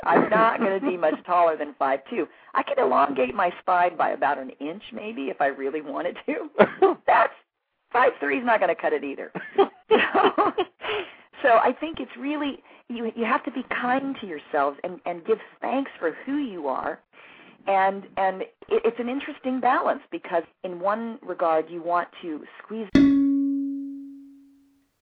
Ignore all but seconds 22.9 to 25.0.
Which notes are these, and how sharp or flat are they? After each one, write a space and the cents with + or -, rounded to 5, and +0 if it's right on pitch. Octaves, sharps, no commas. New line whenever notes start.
C#4 +0